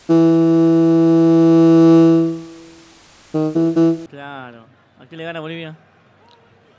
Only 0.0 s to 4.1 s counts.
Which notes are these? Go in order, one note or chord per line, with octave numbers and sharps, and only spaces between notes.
E3
D#3
E3
E3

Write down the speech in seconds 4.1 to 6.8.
Claro. ¿A quién le gana Bolivia?